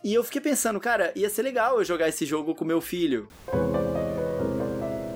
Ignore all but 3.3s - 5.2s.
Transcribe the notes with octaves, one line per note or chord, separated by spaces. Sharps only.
C5
E2 C3 E3 G#3 C4 B4 C#5
C5 D5
C#5 D#5
B4 C#5
B4
E2 C3 E3 G#3 C4 A#4 C5
C5 D5
D5 E5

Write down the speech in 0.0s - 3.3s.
E eu fiquei pensando, cara, ia ser legal eu jogar esse jogo com meu filho.